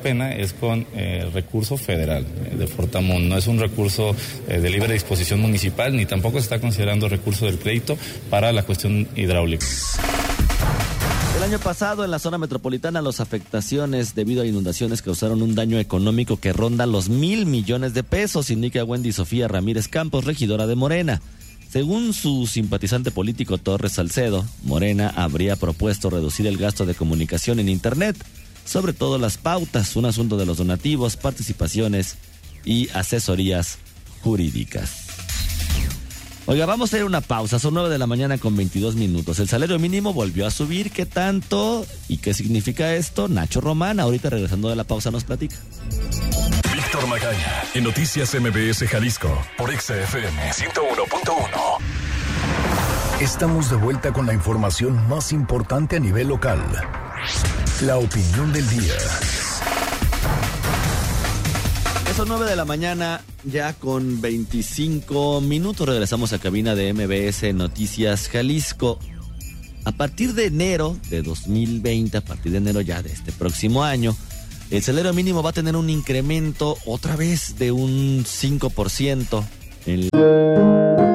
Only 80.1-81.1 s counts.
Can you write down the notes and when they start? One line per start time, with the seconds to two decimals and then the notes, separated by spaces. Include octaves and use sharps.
80.13 D#3 D#4
80.56 G#3
80.98 G#3 F4